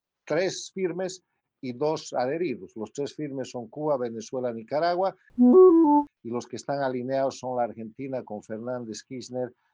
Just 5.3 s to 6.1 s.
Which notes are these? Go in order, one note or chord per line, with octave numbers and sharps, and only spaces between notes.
B3
F#4
E4
D4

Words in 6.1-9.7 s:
y los que están alineados son la Argentina con Fernández Kirchner